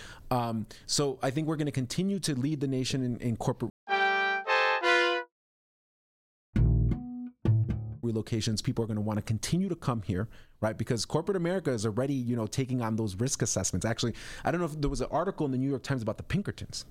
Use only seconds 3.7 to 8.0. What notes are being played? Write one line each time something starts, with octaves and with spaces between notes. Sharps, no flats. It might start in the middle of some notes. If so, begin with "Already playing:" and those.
G3 A3 G4 G5
G4 A4 C5 D#5 G#5 A5
F4 B4
A#1 D#3
B3
A2
D2 A2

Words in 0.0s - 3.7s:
Um, so I think we're going to continue to lead the nation in, in corporate